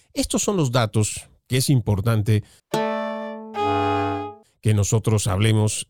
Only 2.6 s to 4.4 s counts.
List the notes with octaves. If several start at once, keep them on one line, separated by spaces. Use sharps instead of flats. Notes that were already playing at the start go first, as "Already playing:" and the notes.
A3 D5
G2 G#4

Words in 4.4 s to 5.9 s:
que nosotros hablemos.